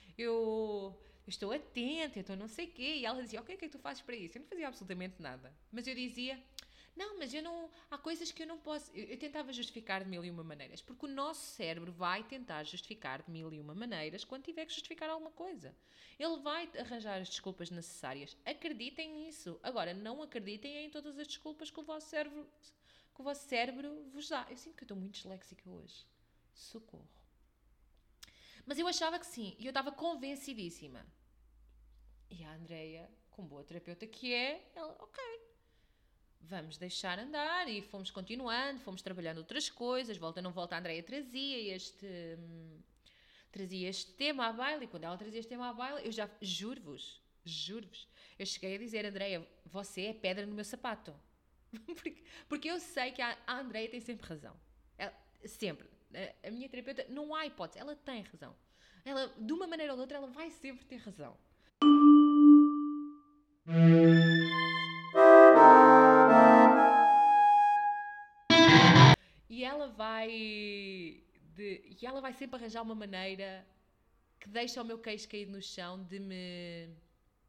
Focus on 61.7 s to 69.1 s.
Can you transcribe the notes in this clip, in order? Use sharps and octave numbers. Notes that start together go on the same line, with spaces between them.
D4
E3
A6
C6
E4 G4 C5 D#5 E5
D#3 C4 D#4 A4 A#4 C5
A#3 C4 D#4 A#4 E5 A5
G#5
E4
D#3 F3
C2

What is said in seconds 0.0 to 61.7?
Eu estou atenta, eu estou não sei o quê. E ela dizia, ok, o que é que tu fazes para isso? Eu não fazia absolutamente nada. Mas eu dizia, não, mas eu não. Há coisas que eu não posso. Eu, eu, tentava justificar de mil e uma maneiras, porque o nosso cérebro vai tentar justificar de mil e uma maneiras quando tiver que justificar alguma coisa. Ele vai arranjar as desculpas necessárias. Acreditem nisso. Agora, não acreditem em todas as desculpas que o vosso cérebro, que o vosso cérebro vos dá. Eu sinto que eu estou muito disléxica hoje. Socorro. Mas eu achava que sim, e eu estava convencidíssima. E a Andreia, como boa terapeuta que é, ela, ok, vamos deixar andar e fomos continuando, fomos trabalhando outras coisas, volta não volta a Andrea trazia este hum, trazia este tema à baila e quando ela trazia este tema à baila, eu já juro-vos, juro-vos, eu cheguei a dizer, Andreia, você é pedra no meu sapato. porque, porque eu sei que a, a Andreia tem sempre razão. Ela, sempre. A, minha terapeuta, não há hipótese, ela tem razão. Ela, de uma maneira ou de outra, ela vai sempre ter razão.